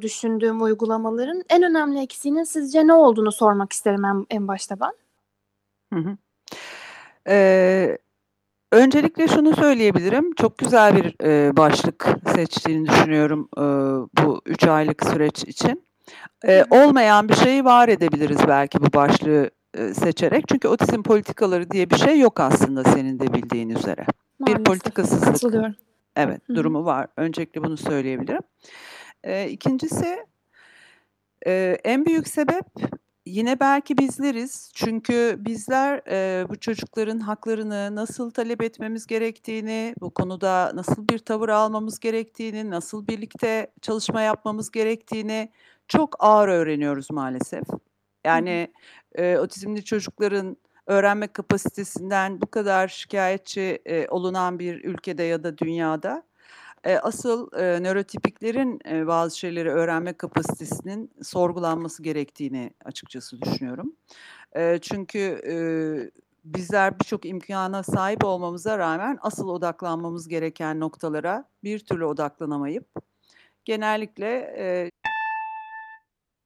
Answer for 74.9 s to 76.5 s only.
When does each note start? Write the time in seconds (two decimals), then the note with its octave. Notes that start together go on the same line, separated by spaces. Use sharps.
75.05 A5